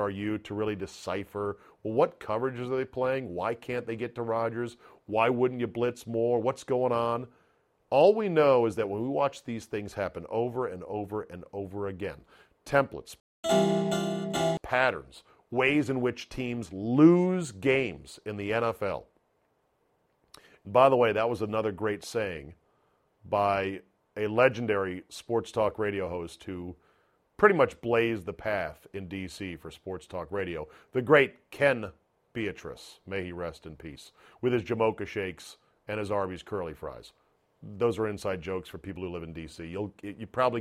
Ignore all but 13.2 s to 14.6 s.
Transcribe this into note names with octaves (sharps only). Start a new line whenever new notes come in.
E4
C2 C3 E3 D4 F4
D4 F4
C3 E3 D4 F4